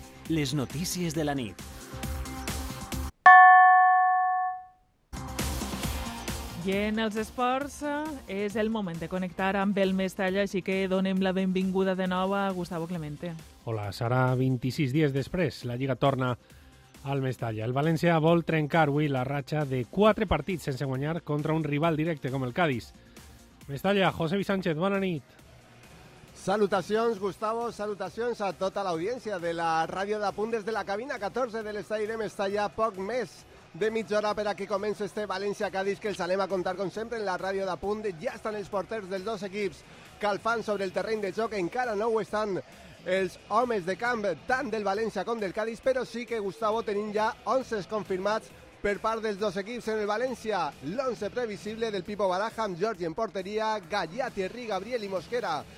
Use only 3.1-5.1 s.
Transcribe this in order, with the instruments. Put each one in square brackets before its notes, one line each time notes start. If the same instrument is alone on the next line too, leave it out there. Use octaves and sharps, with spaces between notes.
[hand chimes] F#5 C#6 A6